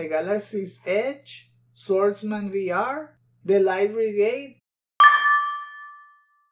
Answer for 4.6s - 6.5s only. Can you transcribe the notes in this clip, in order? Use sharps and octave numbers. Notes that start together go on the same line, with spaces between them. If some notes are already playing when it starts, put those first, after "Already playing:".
D6 A6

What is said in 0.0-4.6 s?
the Galaxy's Edge, Swordsman VR, The Light Brigade